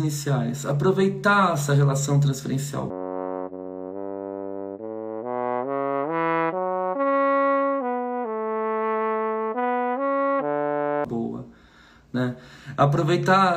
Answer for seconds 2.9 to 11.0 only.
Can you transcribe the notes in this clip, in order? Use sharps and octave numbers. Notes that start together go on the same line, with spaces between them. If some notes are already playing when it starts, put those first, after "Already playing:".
Already playing: F#2
F#2
G2
A2
B2
C#3
E3
F#3
C#4
B3
A3
B3
C#4
D3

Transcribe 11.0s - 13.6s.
boa. Né? Aproveitar